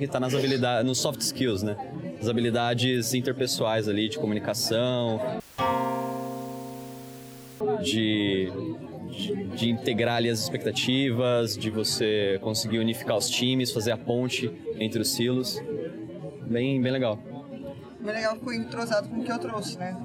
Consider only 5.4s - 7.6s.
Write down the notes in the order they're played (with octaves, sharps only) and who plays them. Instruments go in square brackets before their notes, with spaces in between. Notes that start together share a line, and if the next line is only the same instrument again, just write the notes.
[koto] C3 A#3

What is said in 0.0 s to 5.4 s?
que estar nas habilidades, nos soft skills, né? As habilidades interpessoais ali, de comunicação,